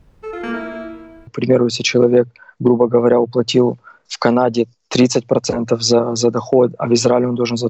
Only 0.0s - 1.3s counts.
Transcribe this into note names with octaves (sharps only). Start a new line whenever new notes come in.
A4
F4
A#3
E4